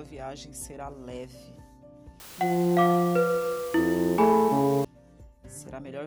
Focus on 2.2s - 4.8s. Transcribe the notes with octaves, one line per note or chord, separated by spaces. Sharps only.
F3 F#5
F5 D6
B4
F2 E4
A3 G#4 G#5 B5
C#3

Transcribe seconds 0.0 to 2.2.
viagem será leve.